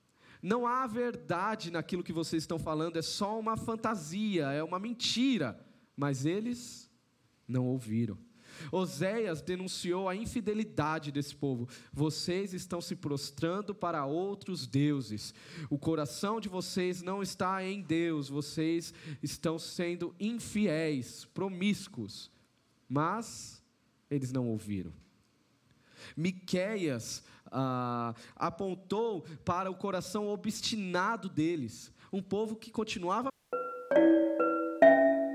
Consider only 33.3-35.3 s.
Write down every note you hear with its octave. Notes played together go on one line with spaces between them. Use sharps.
B4
C#5
E4 D5
B4
C#4 E5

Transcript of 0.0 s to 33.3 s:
Não há verdade naquilo que vocês estão falando, é só uma fantasia, é uma mentira. Mas eles não ouviram. Oséias denunciou a infidelidade desse povo. Vocês estão se prostrando para outros deuses. O coração de vocês não está em Deus. Vocês estão sendo infiéis, promíscuos. Mas eles não ouviram. Miqueias ah, apontou para o coração obstinado deles. Um povo que continuava